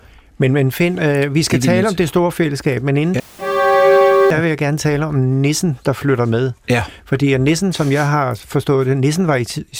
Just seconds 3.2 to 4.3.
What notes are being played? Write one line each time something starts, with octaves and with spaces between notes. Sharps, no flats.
G4 C#5